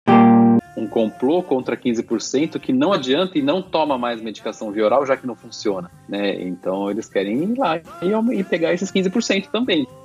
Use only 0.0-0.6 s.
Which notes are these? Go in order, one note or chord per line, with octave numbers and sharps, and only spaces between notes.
A#2 G3 A#3 G4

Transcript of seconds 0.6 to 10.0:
um complô contra 15% que não adianta e não toma mais medicação via oral, já que não funciona? Né? Então eles querem ir lá e pegar esses 15% também.